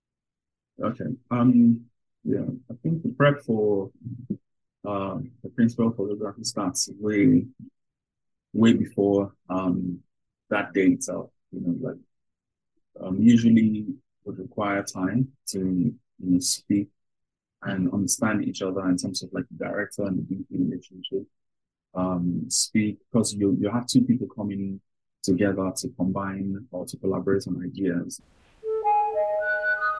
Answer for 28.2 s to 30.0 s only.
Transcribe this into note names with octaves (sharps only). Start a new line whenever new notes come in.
A4
G#5
D#5
F#6
D#6